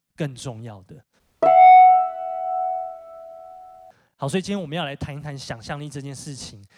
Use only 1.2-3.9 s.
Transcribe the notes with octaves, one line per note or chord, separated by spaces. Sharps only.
E5 F#5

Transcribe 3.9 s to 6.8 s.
好，所以今天我们要来谈一谈想象力这件事情。